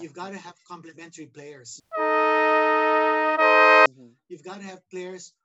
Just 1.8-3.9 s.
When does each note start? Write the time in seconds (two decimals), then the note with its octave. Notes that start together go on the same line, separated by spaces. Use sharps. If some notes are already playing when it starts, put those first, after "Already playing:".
1.95 D#4 A4 D#5
3.38 D#4 A4 C5 D#5